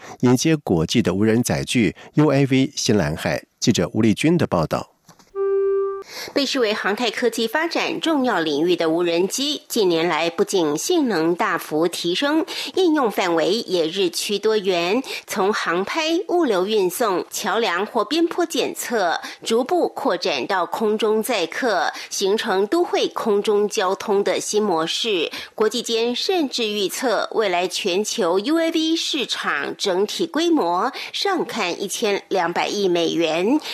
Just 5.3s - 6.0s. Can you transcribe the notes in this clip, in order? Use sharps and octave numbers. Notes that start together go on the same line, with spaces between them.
G4